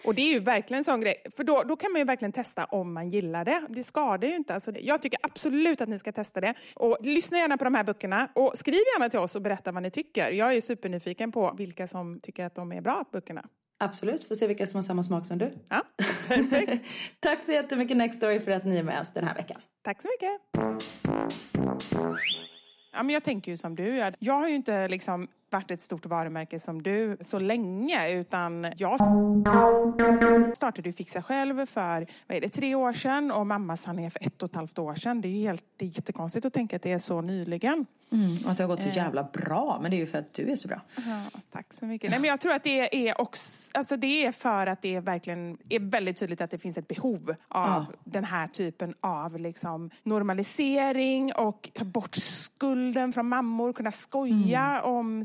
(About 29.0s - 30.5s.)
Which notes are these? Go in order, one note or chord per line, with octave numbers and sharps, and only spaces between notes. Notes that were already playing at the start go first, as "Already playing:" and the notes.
Already playing: G#3
G#3
A#3
A#3
A#3